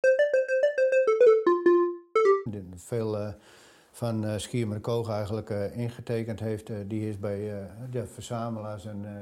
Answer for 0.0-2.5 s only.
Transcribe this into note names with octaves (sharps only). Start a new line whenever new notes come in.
C5
D5
C5
C5
D5
C5
C5
A4
B4
A4
F4
F4
A4
G4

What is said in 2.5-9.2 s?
veel van uh, Schiermerkoog eigenlijk ingetekend heeft. Die is bij de verzamelaars en